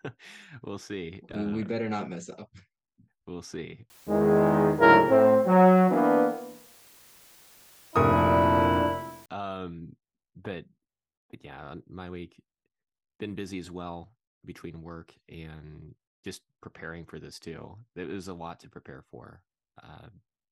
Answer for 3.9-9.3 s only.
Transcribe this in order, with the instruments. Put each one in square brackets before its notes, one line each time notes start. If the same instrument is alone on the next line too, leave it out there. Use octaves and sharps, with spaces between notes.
[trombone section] E2 D#3 G#3
D2 G#2 C#3 F#3 E4 A#4
A2 C4
F#3
E3 A#3 B3 D4
[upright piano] F1 A#4 D#6 [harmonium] A#2 D4 [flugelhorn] E4